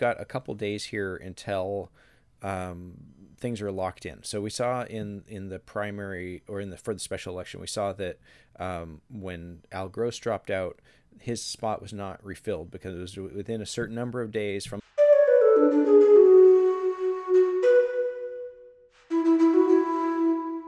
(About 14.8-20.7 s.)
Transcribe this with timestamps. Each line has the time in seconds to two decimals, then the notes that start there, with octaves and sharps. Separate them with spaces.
14.98 D5
15.13 C#5
15.27 B4
15.41 A4
15.56 D4
15.71 D4
15.86 G#4
16.01 G#4
16.16 F#4
17.34 F#4
17.63 B4
19.10 E4
19.25 E4
19.39 E4
19.54 F#4
19.69 E4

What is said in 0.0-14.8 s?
got a couple days here until um, things are locked in. So we saw in in the primary or in the for the special election, we saw that um, when Al Gross dropped out, his spot was not refilled because it was within a certain number of days from